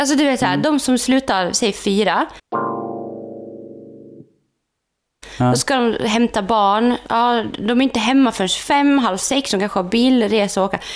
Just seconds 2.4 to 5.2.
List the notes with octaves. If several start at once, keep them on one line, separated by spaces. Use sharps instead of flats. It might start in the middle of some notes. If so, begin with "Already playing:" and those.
C#2 A2 G3 A#3 F4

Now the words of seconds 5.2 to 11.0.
Ja. då ska de hämta barn. Ja, de är inte hemma förrän fem, halv sex, de kanske har bilresa och åka.